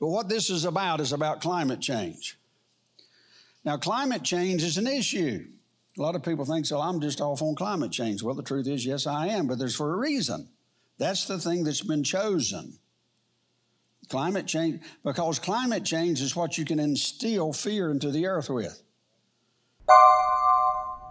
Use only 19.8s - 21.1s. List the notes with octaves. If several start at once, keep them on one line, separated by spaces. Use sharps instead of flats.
D#5 F#5 C6 D6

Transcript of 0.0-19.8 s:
But what this is about is about climate change. Now, climate change is an issue. A lot of people think, so I'm just off on climate change. Well, the truth is, yes, I am, but there's for a reason. That's the thing that's been chosen. Climate change, because climate change is what you can instill fear into the earth with.